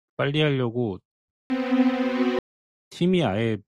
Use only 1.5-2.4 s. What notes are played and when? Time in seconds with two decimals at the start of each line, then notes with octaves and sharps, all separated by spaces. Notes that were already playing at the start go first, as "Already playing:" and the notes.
Already playing: B3 C4
1.69 C4
1.99 F#4